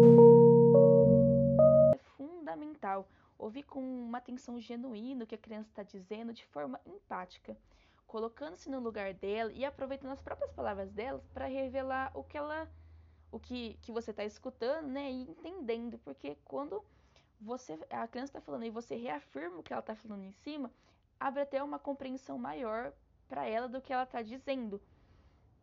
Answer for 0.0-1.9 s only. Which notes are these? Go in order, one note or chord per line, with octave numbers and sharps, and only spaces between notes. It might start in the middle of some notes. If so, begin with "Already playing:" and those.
Already playing: C#3 F3 A#3 A#4
A#4
C#5
D#2 C#3 F#3 A#3
D#5